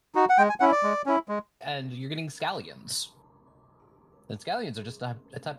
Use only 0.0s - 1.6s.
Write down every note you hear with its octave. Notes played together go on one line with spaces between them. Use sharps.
D#4 F#4
F#5
G#3 G5
G#5
C#4 E4 F#5
D5
G#3
C#4 E4
G#3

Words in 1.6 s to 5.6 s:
and you're getting scallions. And scallions are just a, a type